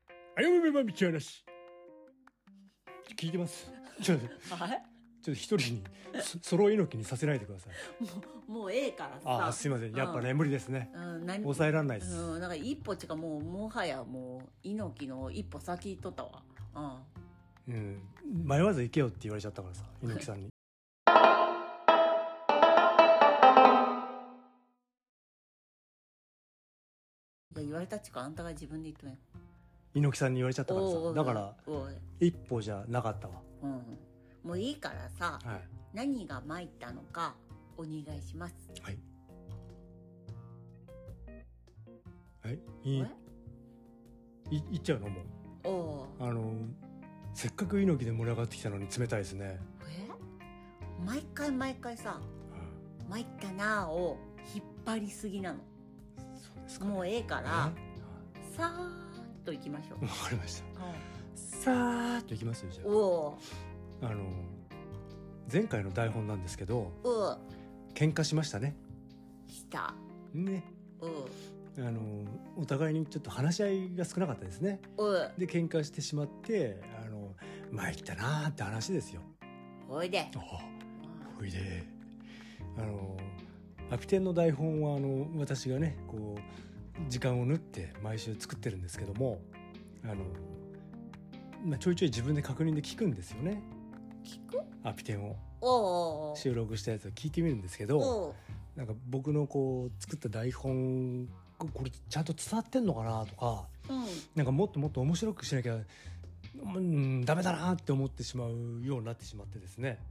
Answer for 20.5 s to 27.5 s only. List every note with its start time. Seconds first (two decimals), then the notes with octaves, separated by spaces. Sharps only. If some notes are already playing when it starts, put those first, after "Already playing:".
21.07 F4
21.16 E4
21.24 F4
21.88 E4
22.49 D4
22.62 E4
22.77 F4
22.99 E4
23.21 D4
23.43 C4
23.57 C4
23.65 B3